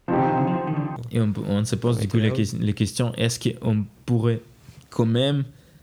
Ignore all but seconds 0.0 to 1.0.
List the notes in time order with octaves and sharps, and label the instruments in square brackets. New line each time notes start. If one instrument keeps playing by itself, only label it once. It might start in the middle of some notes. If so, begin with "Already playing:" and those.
[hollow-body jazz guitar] C3 [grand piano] F3 C4 D#4 G4
[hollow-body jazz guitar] D#3
C3
D3
F3
D#3
D3